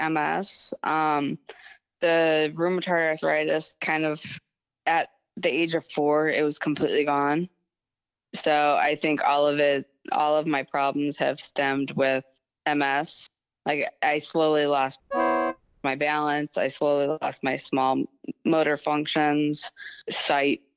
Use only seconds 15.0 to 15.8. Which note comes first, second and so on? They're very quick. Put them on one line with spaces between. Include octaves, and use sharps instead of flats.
C#5 B3 E4 C5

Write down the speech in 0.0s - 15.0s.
MS. Um, the rheumatoid arthritis kind of at the age of four, it was completely gone. So I think all of it, all of my problems have stemmed with MS. Like I slowly lost